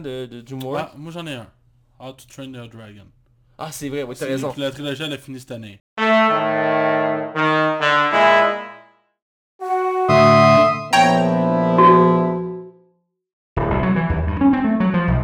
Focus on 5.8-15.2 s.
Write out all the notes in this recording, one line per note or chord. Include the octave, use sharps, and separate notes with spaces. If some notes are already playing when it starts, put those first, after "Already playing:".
A3
A2 D#3
D#3
D3
A#2 G#3 E4
F#4 F#5
A2 D3 E5 C6 D#6
A#1 F3 B3 E4 C#5 G5 A#5
F#4
D1
C2
F#3
E3
D#2
G2
C#4
C4
A3
F#3
F3
B1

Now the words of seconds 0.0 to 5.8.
de, de DreamWorks. Ah, moi j'en ai un. How to Train Your Dragon. Ah, c'est vrai, oui t'as raison. La trilogie elle a fini cette année.